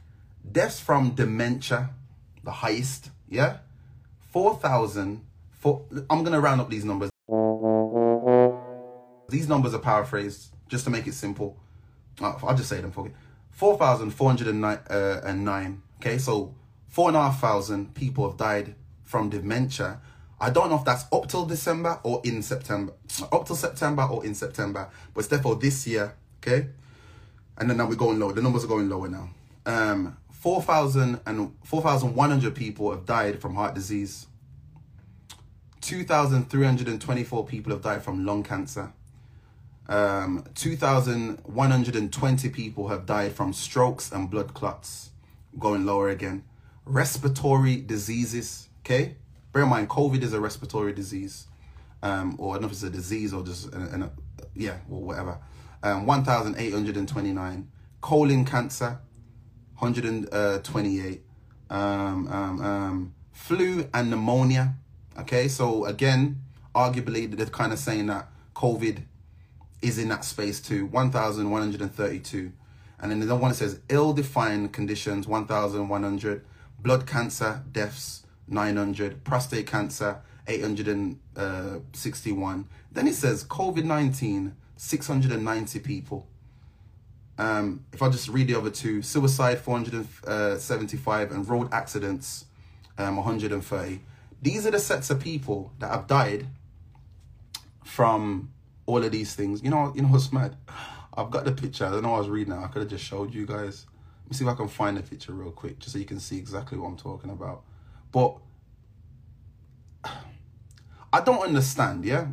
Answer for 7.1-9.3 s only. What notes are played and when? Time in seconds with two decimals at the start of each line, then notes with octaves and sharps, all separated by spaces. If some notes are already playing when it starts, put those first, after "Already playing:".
7.31 A2
7.62 A2
7.93 A#2
8.24 B2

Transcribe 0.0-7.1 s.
deaths from dementia the highest, yeah? 4,000, four, I'm going to round up these numbers.